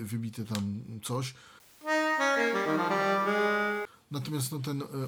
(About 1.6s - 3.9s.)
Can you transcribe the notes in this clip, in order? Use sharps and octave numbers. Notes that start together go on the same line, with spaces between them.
D#4
C#4
A#3
G3
D#3
F3
G3
G#3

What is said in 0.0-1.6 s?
wybity tam coś.